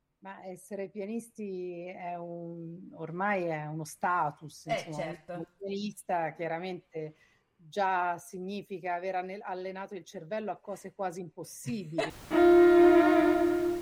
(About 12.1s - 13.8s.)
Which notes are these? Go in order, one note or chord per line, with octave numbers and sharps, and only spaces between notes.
D#4 F4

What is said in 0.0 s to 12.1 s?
Ma essere pianisti è un, ormai è uno status, Eh, insomma, certo. un pianista chiaramente già significa aver allenato il cervello a cose quasi impossibili.